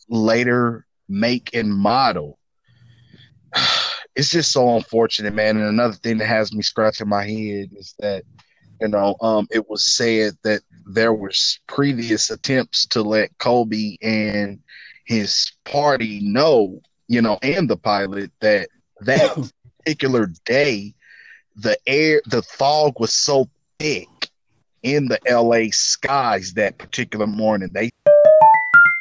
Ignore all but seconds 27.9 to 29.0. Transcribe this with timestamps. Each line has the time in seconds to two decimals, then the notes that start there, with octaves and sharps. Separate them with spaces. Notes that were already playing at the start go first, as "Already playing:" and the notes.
28.06 D5
28.25 D#5
28.41 A5
28.54 B6
28.74 F6
28.85 C7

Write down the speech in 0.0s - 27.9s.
later make and model. It's just so unfortunate, man. And another thing that has me scratching my head is that, you know, um, it was said that there was previous attempts to let Kobe and his party know, you know, and the pilot that that particular day, the air, the fog was so thick in the LA skies that particular morning. They